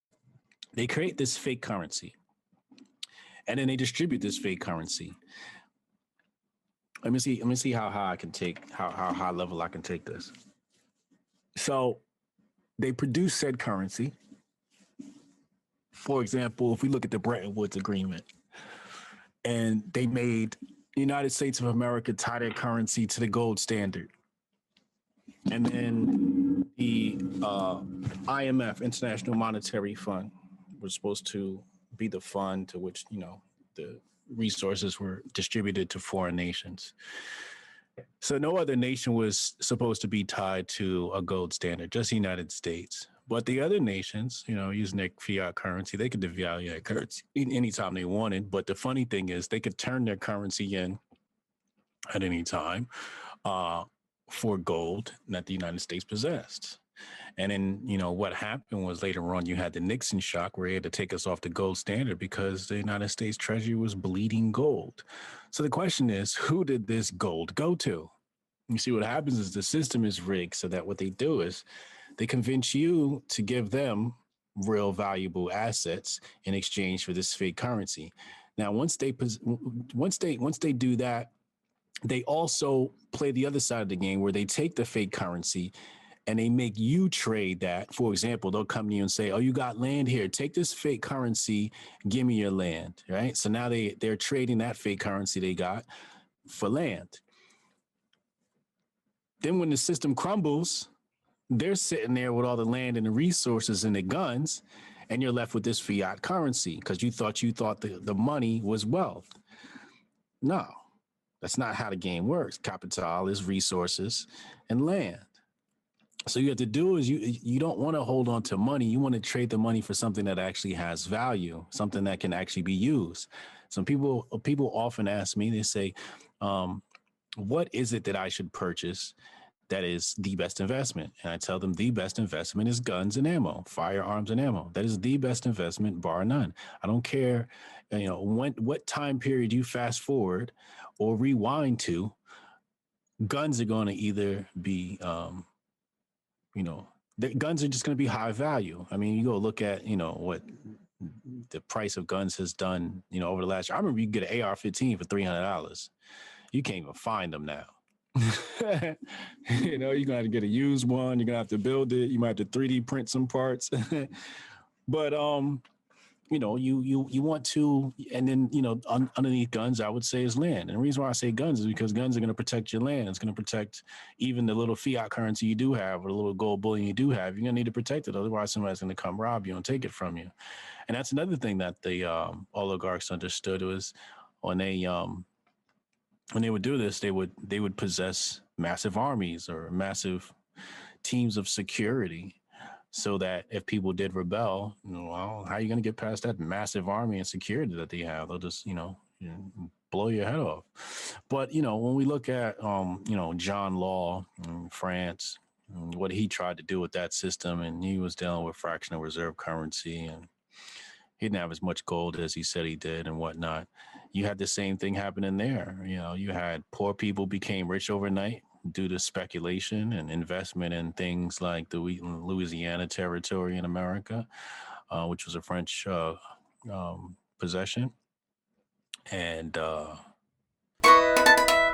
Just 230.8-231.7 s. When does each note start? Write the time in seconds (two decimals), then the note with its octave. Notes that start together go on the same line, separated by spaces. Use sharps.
230.84 E4 B4 D#5 C#6
231.16 B5
231.26 A5
231.37 B5
231.48 E5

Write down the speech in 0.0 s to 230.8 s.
they create this fake currency, and then they distribute this fake currency let me see. Let me see how high I can take how how high level I can take this. So they produce said currency. For example, if we look at the Bretton Woods Agreement, and they made the United States of America tie their currency to the gold standard. And then the uh, IMF, International Monetary Fund, was supposed to be the fund to which, you know, the resources were distributed to foreign nations. So no other nation was supposed to be tied to a gold standard, just the United States. But the other nations, you know, using their fiat currency, they could devalue that currency anytime they wanted. But the funny thing is, they could turn their currency in at any time uh, for gold that the United States possessed. And then, you know, what happened was later on you had the Nixon shock where he had to take us off the gold standard because the United States Treasury was bleeding gold. So the question is, who did this gold go to? You see, what happens is the system is rigged so that what they do is they convince you to give them real valuable assets in exchange for this fake currency. Now, once they once they once they do that, they also play the other side of the game where they take the fake currency and they make you trade that. For example, they'll come to you and say, "Oh, you got land here. Take this fake currency. Give me your land." Right. So now they they're trading that fake currency they got for land. Then when the system crumbles, they're sitting there with all the land and the resources and the guns, and you're left with this fiat currency because you thought you thought the, the money was wealth. No, that's not how the game works. Capital is resources and land. So you have to do is you you don't want to hold on to money. You want to trade the money for something that actually has value, something that can actually be used. Some people people often ask me, they say, um, "What is it that I should purchase that is the best investment. And I tell them the best investment is guns and ammo, firearms and ammo. That is the best investment, bar none. I don't care, you know, when what time period you fast forward or rewind to, guns are going to either be, um, you know, the guns are just going to be high value. I mean, you go look at, you know, what the price of guns has done, you know, over the last year. I remember you get an AR-15 for three hundred dollars. You can't even find them now. you know, you're gonna have to get a used one. You're gonna have to build it. You might have to 3D print some parts. but um, you know, you you you want to, and then you know, un, underneath guns, I would say is land. And the reason why I say guns is because guns are going to protect your land. It's going to protect even the little fiat currency you do have, or the little gold bullion you do have. You're going to need to protect it, otherwise somebody's going to come rob you and take it from you. And that's another thing that the um, oligarchs understood was when they um when they would do this, they would they would possess massive armies or massive teams of security so that if people did rebel, well, how are you going to get past that massive army and security that they have? They'll just, you know, blow your head off. But you know, when we look at, um, you know, John Law in France, what he tried to do with that system, and he was dealing with fractional reserve currency and he didn't have as much gold as he said he did and whatnot. You had the same thing happening there. You know, you had poor people became rich overnight due to speculation and investment in things like the Louisiana territory in America, uh, which was a French uh, um, possession. And, uh,